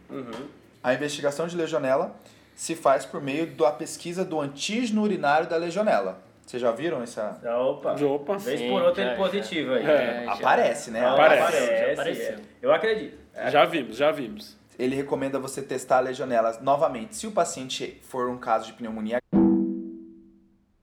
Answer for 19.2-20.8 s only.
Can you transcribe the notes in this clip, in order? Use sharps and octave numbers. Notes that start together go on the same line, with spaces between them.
E3 G3 G#3 B3 E4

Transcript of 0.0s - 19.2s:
Uhum. A investigação de legionela se faz por meio da pesquisa do antígeno urinário da legionela. Vocês já viram essa? Opa. Opa. Vez Sim, por outra ele positivo aí. É, já. Aparece, né? Aparece. aparece, Apareceu. é. Eu acredito. Já vimos, já vimos. Ele recomenda você testar a legionela novamente se o paciente for um caso de pneumonia